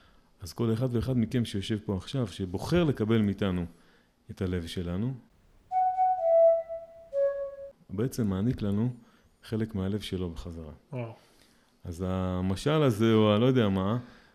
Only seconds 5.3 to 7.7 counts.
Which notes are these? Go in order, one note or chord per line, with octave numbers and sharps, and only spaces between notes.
F#5
F#5
E5
C#5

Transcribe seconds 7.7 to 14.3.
בעצם מעניק לנו חלק מהלב שלו בחזרה. וואו. אז המשל הזה, או הלא יודע מה,